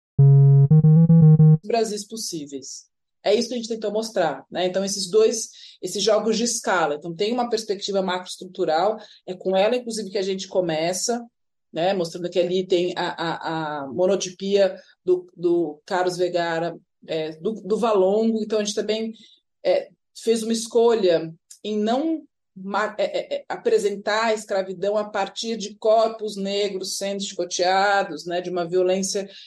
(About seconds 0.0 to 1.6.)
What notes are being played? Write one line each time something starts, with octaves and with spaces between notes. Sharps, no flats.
C#3
D#3
D#3
E3
E3
D#3
D#3